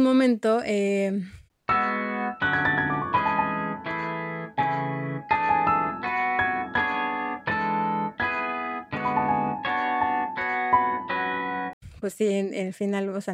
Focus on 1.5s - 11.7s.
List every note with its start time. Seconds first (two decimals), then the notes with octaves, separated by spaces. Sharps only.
1.69 G#3 B3 F#4 E6
2.42 D3 F#3 C#4 F#6
2.53 G#6
2.65 A6
2.78 G#6
2.90 D6
3.02 C#6
3.14 E3 G#3 C#4 G#4 B5
3.26 A5
3.39 A5
3.86 E3 A3 E4 G#4
4.58 C#3 E3 A3 E4 G#5
5.31 E3 A3 D4 G#4 A5
5.49 G#5
5.67 E6
6.03 B3 F#4 B4
6.39 G#6
6.75 B3 D4 G#4 C#5 G#6
7.47 E3 G#3 D4 A4 A6
8.20 B3 E4 G#4 B4 G#6
8.93 D3 G#3 B3 F#4
9.05 B5
9.16 A5
9.28 G#5
9.65 B3 D4 F#4 C#5
10.01 A5
10.37 B3 F#4 C#5
10.73 B5
11.09 F#3 C#4 F#4 B4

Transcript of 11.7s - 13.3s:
pues sí, en, el final, o sea,